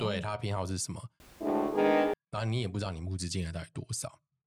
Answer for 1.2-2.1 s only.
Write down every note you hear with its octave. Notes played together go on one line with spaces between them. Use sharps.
D2 A2 G#3 D4 E4
D#3 G#3 B3 D4 G#4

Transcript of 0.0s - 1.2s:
对，他的偏好是什么，